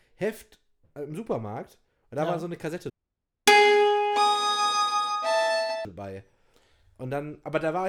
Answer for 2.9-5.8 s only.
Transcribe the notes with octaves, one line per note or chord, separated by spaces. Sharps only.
G#4
G#5 D#6
E5 A5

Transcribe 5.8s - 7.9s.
dabei. Und dann, aber da war